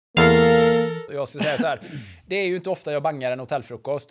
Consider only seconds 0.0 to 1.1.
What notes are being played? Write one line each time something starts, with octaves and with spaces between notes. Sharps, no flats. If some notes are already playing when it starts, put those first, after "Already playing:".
E2 E3 A#3 A4 A#4 F5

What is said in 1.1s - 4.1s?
Och jag ska säga så här, det är ju inte ofta jag bangar en hotellfrukost.